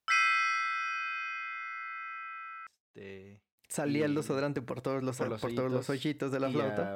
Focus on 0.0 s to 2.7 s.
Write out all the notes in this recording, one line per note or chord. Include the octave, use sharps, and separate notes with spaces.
E6 F#6 G6 B6 C7 D#7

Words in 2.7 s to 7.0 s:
este Salía el desodorante por todos los, por todos los hoyitos, de la y flauta.